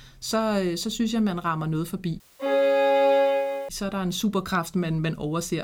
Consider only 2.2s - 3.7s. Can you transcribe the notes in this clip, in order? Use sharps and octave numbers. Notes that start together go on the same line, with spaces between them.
C#4 G#4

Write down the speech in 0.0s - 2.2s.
så, øh, så synes jeg, man rammer noget forbi.